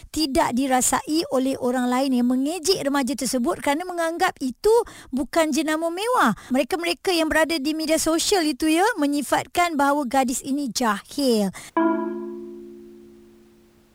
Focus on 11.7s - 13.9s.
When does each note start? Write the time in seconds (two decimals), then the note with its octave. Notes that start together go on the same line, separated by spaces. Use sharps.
11.77 A3 C#4 E4 F4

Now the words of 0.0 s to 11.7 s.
tidak dirasai oleh orang lain yang mengejek remaja tersebut kerana menganggap itu bukan jenama mewah. Mereka-mereka yang berada di media sosial itu ya menyifatkan bahawa gadis ini jahil.